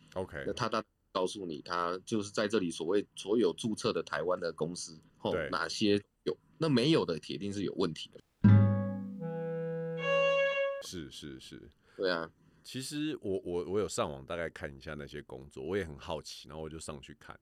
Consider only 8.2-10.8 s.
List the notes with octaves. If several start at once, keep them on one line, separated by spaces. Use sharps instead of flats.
G#2 G3 B3 C#4
E3
C#5